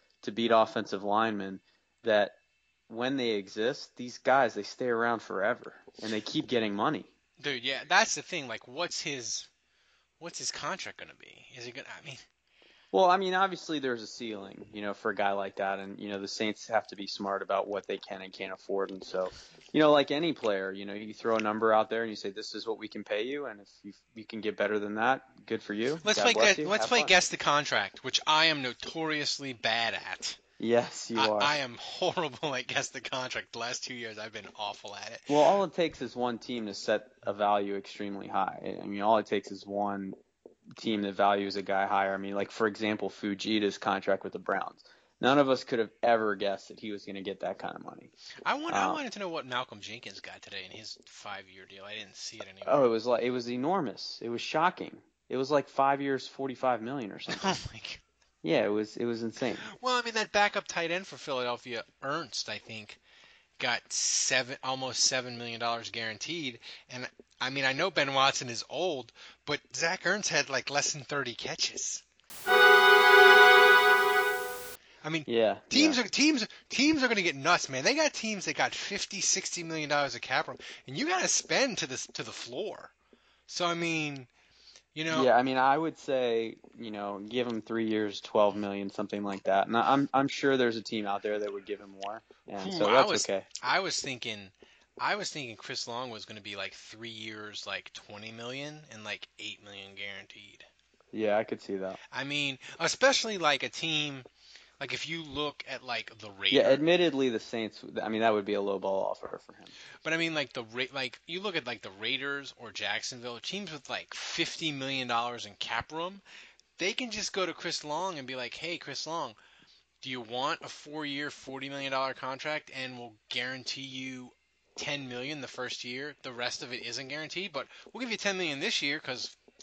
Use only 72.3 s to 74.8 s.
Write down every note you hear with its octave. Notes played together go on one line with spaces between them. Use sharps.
G4 G#4 B4 F#5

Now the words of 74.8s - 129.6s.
I mean, Yeah, teams yeah. are teams teams are going to get nuts, man. They got teams that got 50, 60 million dollars of cap room, and you got to spend to the to the floor. So I mean, you know, Yeah, I mean, I would say, you know, give him three years, twelve million, something like that. And I'm I'm sure there's a team out there that would give him more, and Ooh, so I that's was- okay. I was thinking, I was thinking Chris Long was going to be like three years, like twenty million, and like eight million guaranteed. Yeah, I could see that. I mean, especially like a team, like if you look at like the Raiders. Yeah, admittedly, the Saints. I mean, that would be a low ball offer for him. But I mean, like the Ra- like you look at like the Raiders or Jacksonville teams with like fifty million dollars in cap room, they can just go to Chris Long and be like, "Hey, Chris Long, do you want a four-year, forty million dollar contract, and we'll guarantee you ten million the first year. The rest of it isn't guaranteed, but we'll give you ten million this year because